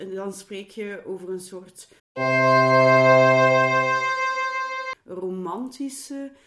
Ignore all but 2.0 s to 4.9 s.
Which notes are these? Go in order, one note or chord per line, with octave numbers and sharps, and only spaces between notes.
C3 C5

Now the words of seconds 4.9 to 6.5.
romantische